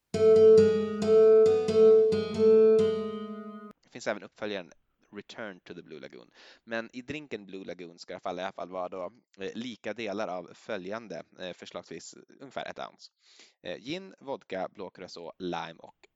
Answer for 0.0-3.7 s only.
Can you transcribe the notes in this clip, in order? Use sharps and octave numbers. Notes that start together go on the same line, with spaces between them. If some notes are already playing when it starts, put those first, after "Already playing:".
A3
A3
G#3
A3
B3
A3
G#3
A3
G#3